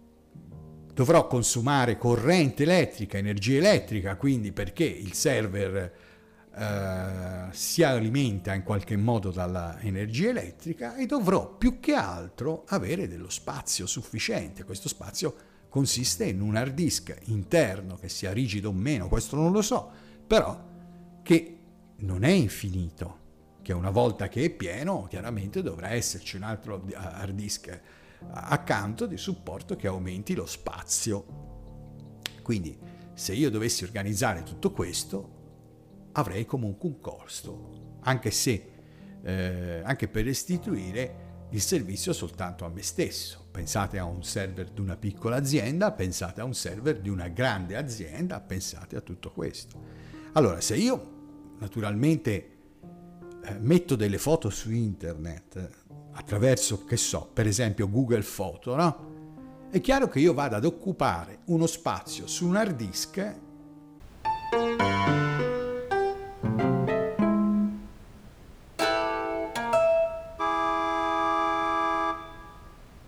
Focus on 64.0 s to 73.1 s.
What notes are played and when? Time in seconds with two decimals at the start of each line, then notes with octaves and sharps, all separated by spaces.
64.25 A5
64.52 A#3
64.79 G2
65.07 D3
65.39 B3
65.91 G4
66.43 B1 A2
66.59 C3 F#3 G#3 C4 G4 F5
66.87 A4 D#5 E5
67.19 G#3 E4
68.79 E4 G4 A4 B4
69.55 A#3
69.73 E5
70.39 E4 G#4 D6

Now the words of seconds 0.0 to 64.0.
dovrò consumare corrente elettrica, energia elettrica, quindi perché il server eh, si alimenta in qualche modo dall'energia elettrica e dovrò più che altro avere dello spazio sufficiente. Questo spazio consiste in un hard disk interno che sia rigido o meno, questo non lo so, però che non è infinito, che una volta che è pieno chiaramente dovrà esserci un altro hard disk accanto di supporto che aumenti lo spazio. Quindi se io dovessi organizzare tutto questo avrei comunque un costo, anche se eh, anche per restituire il servizio soltanto a me stesso. Pensate a un server di una piccola azienda, pensate a un server di una grande azienda, pensate a tutto questo. Allora, se io naturalmente metto delle foto su internet attraverso, che so, per esempio Google Photo, no? È chiaro che io vado ad occupare uno spazio su un hard disk